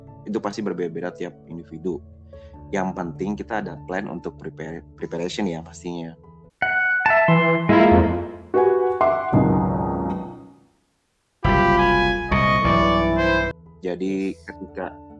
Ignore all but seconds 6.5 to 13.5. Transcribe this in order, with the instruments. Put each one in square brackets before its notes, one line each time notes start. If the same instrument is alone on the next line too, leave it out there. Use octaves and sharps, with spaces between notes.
[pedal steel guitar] F#5
E5 A5
[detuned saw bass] E3 [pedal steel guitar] C6
[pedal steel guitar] G#3 A#3 F4 [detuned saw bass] E4
[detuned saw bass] F2
[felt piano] F#4 G4 B4 F#5 G#5
E5 F#5 C6 D6
G#1 C#2 F#2 B2 D#3
[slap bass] F#1 C2 [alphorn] F4 [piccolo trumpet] G4 [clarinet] B5
[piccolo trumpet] G#5
[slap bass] C2 A#2 [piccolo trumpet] D#5 [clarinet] C#6
[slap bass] B1 G2 [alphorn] E3 [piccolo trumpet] D5
[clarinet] E4 [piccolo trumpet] C5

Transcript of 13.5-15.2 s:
Jadi ketika